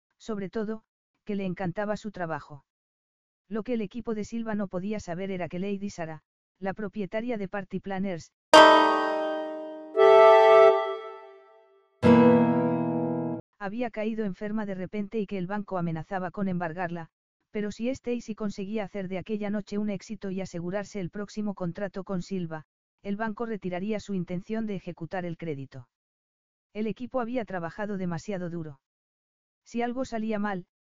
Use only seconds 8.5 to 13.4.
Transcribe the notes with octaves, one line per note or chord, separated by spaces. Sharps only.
G3 A3 D#4
G4 A4 E5
B2 E3 A#3 B4 E5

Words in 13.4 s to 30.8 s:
había caído enferma de repente y que el banco amenazaba con embargarla, pero si Stacy conseguía hacer de aquella noche un éxito y asegurarse el próximo contrato con Silva, el banco retiraría su intención de ejecutar el crédito. El equipo había trabajado demasiado duro. Si algo salía mal,